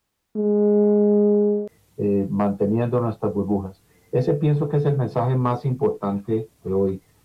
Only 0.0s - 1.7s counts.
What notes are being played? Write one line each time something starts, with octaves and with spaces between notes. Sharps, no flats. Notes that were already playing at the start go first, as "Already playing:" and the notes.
G#3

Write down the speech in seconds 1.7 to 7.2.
eh, manteniendo nuestras burbujas. Ese pienso que es el mensaje más importante de hoy.